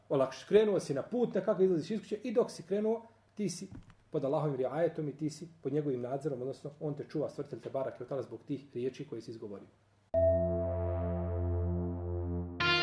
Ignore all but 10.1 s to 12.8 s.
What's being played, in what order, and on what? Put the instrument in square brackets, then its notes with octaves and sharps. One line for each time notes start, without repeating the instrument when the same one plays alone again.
[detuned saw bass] F2 [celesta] E5
[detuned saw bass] D#3 [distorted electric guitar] F4